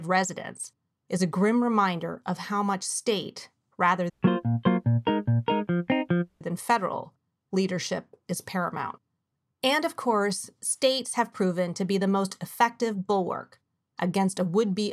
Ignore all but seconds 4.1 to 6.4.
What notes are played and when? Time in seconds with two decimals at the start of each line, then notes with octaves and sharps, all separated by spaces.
4.24 F#3 A#3 F4 C5
4.45 A#2
4.65 F#3 A#3 F4 C5
4.86 A#2
5.07 G#3 D#4 A#4
5.27 A#2
5.48 G#3 D#4 A#4
5.69 F3
5.90 C4 D#4
6.10 F3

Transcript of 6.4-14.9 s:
than federal, leadership is paramount. And of course, states have proven to be the most effective bulwark against a would be